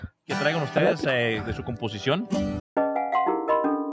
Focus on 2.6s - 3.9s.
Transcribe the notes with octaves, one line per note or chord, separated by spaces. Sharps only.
C#4 G#4 B4 D5 D#5 A5
B4 F5 F#5 G#5
F5 F#5 C6
D#4 E4 G4 G#4 A#4
A#4 D#5 B5 C6
C#4 D4 A4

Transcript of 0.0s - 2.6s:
que traigan ustedes eh, de su composición.